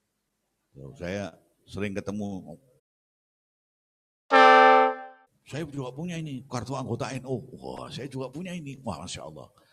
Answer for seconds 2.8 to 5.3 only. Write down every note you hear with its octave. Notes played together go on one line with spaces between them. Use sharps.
C4 A4 D5